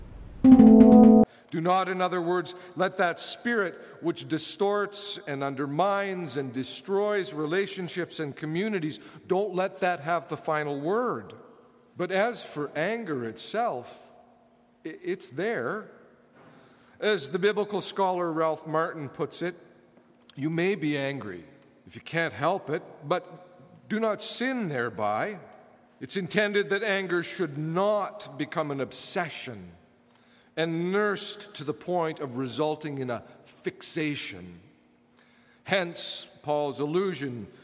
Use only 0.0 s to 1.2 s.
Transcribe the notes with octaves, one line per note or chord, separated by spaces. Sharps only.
C4
B3
A3
B3
B3
A3
B3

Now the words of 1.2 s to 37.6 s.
Do not, in other words, let that spirit which distorts and undermines and destroys relationships and communities, don't let that have the final word. But as for anger itself, it's there. As the biblical scholar Ralph Martin puts it, you may be angry if you can't help it, but do not sin thereby. It's intended that anger should not become an obsession and nursed to the point of resulting in a fixation. Hence, Paul's allusion